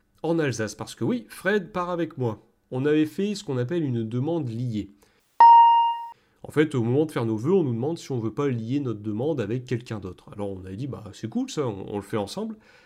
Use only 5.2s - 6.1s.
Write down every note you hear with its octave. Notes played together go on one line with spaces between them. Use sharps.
A#5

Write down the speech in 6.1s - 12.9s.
En fait, au moment de faire nos vœux, on nous demande si on veut pas lier notre demande avec quelqu'un d'autre. Alors on a dit, bah c'est cool ça, on, le fait ensemble.